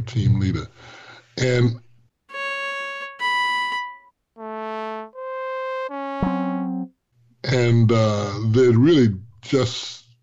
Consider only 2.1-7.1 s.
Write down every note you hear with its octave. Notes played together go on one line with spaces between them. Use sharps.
C#5
B5
A3
C5
C#4
F#3 C4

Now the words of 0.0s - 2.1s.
a team leader, and